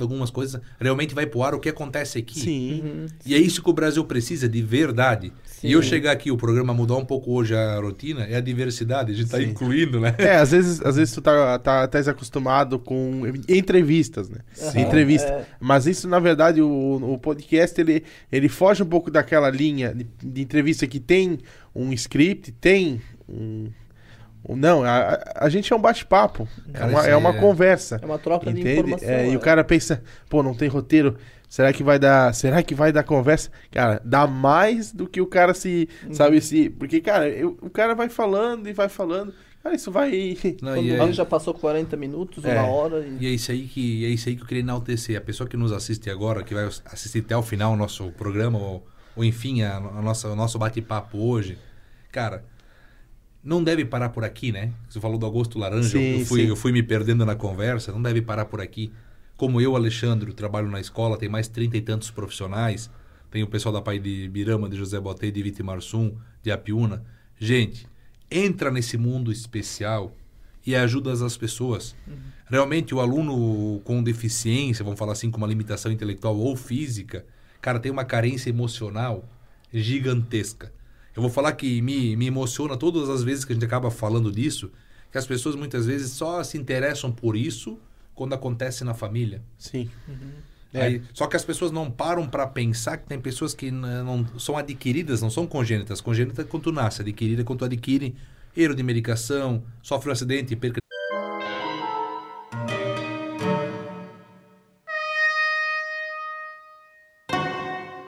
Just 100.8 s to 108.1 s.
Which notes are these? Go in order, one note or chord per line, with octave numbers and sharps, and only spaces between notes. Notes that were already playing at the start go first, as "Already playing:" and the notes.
B4 D5 G6
G#3 E4 C6
C5 F#5
D#3 F#5 A#5 B5
A4
A#2
D#4 G4 D5
D#4
A2 D3 F#3
D#5
F#4 C5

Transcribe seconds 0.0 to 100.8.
algumas coisas, realmente vai pro ar o que acontece aqui. Sim. Uhum. E é isso que o Brasil precisa, de verdade. Sim. E eu chegar aqui, o programa mudar um pouco hoje a rotina, é a diversidade, a gente tá Sim. incluindo, né? É, às vezes, às vezes tu tá, tá, tá acostumado com entrevistas, né? Sim. Entrevista. É. Mas isso, na verdade, o, o podcast, ele, ele foge um pouco daquela linha de, de entrevista que tem um script, tem um não, a, a gente é um bate-papo. É uma, é uma conversa. É uma troca entende? de informação. É, é. E o cara pensa, pô, não tem roteiro. Será que vai dar. Será que vai dar conversa? Cara, dá mais do que o cara se. Uhum. Sabe, se. Porque, cara, eu, o cara vai falando e vai falando. Cara, isso vai. Não, Quando é... já passou 40 minutos, uma é. hora. E... e... é isso aí que é isso aí que eu queria enaltecer. A pessoa que nos assiste agora, que vai assistir até o final o nosso programa, ou, ou enfim, a, a nossa, o nosso bate-papo hoje, cara não deve parar por aqui, né? Você falou do Agosto Laranja, sim, eu, fui, eu fui me perdendo na conversa, não deve parar por aqui. Como eu, Alexandre, trabalho na escola, tem mais trinta e tantos profissionais, tem o pessoal da Pai de Birama, de José Botei, de Vitimarsum, de Apiúna. Gente, entra nesse mundo especial e ajuda as pessoas. Uhum. Realmente, o aluno com deficiência, vamos falar assim, com uma limitação intelectual ou física, cara, tem uma carência emocional gigantesca. Eu vou falar que me, me emociona todas as vezes que a gente acaba falando disso, que as pessoas muitas vezes só se interessam por isso quando acontece na família. Sim. Uhum. É. Aí, só que as pessoas não param para pensar que tem pessoas que não são adquiridas, não são congênitas. Congênita é quando tu nasce, adquirida é quando tu adquire erro de medicação, sofre um acidente perca